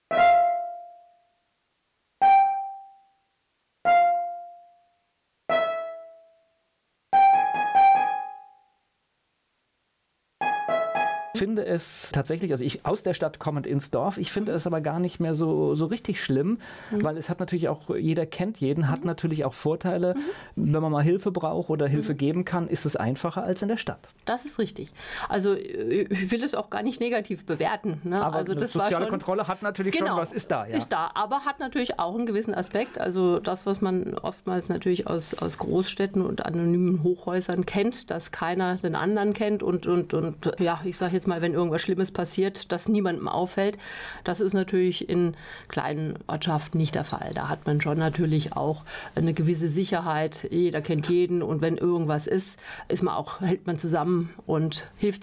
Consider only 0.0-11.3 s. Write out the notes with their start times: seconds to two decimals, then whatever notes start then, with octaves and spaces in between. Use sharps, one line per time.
0.11 E5
0.17 F5
2.22 G5
3.85 F5
5.50 E5
7.13 G5
7.33 G#5
7.54 G#5
7.75 G5
7.95 G#5
10.41 G#5
10.69 E5
10.95 G#5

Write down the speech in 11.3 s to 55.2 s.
finde es tatsächlich, also ich aus der Stadt kommend ins Dorf, ich finde es aber gar nicht mehr so, so richtig schlimm, Mhm. weil es hat natürlich auch, jeder kennt jeden, hat natürlich auch Vorteile. Mhm. Wenn man mal Hilfe braucht oder Hilfe geben kann, ist es einfacher als in der Stadt. Das ist richtig. Also, äh, ich will es auch gar nicht negativ bewerten. Ne? Aber also, das war soziale schon, Kontrolle hat natürlich Genau. schon was, ist da. Ja. Ist da, aber hat natürlich auch einen gewissen Aspekt. Also das, was man oftmals natürlich aus, aus Großstädten und anonymen Hochhäusern kennt, dass keiner den anderen kennt und, und, und ja, ich sage jetzt mal, wenn irgendwas Schlimmes passiert, dass niemandem auffällt. Das ist natürlich in kleinen Ortschaften nicht der Fall. Da hat man schon natürlich auch eine gewisse Sicherheit. Jeder kennt jeden und wenn irgendwas ist, ist man auch, hält man zusammen und hilft